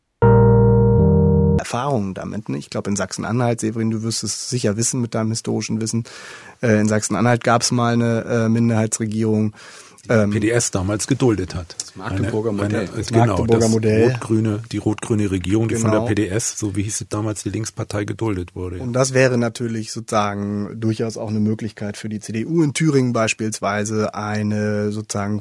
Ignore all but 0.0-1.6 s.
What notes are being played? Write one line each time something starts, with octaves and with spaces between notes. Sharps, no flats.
A#1 A#2 G3 A#4
F2 D#3 G3